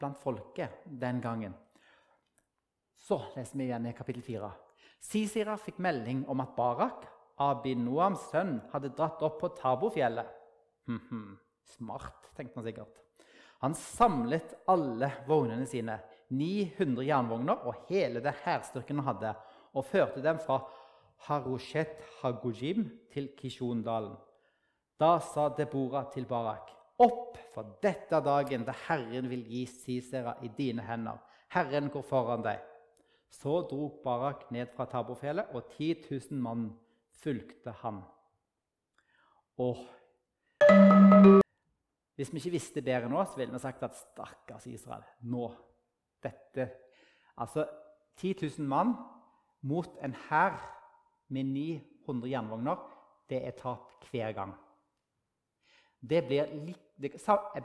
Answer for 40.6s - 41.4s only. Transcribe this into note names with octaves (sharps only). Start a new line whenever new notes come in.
D5
G3 D#5
G3
G3
G4